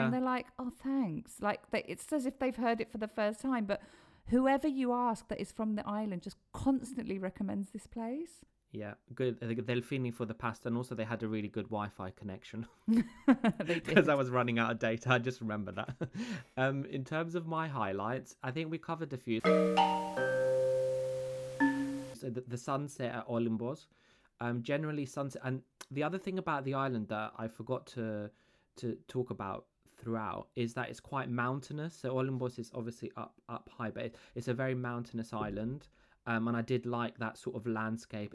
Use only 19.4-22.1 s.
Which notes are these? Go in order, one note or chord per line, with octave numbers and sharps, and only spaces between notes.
F#3 D#4 A#4 D5 D#5
G5 A5 A#5
C3 G6
C#4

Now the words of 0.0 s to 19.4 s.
and they're like, oh, thanks. Like, they, it's as if they've heard it for the first time. But whoever you ask that is from the island just constantly recommends this place. Yeah, good. uh, Delfini for the pasta, and also they had a really good Wi-Fi connection they because. I was running out of data. I just remember that. um, in terms of my highlights, I think we covered a few.